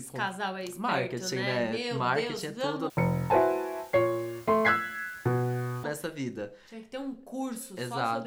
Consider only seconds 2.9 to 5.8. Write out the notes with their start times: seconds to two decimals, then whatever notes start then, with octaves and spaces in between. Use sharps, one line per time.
2.97 F1 C#7
3.30 E4 F#4 B4 C5 G#5 A5
3.93 A#2 C#5 C7
4.47 A3 C6
4.65 E6 F#6 G#6 B6 C7
5.25 B2